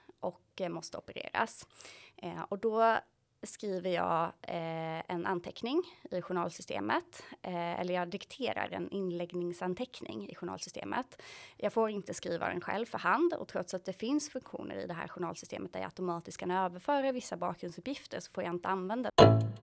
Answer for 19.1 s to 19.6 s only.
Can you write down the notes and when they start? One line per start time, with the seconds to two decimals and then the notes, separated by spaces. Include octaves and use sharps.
19.19 A1 A2 E3 B4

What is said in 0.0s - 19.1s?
och måste opereras. och då skriver jag eh, en anteckning i journalsystemet, eh, eller jag dikterar en inläggningsanteckning i journalsystemet. Jag får inte skriva den själv för hand och trots att det finns funktioner i det här journalsystemet där jag automatiskt kan överföra vissa bakgrundsuppgifter så får jag inte använda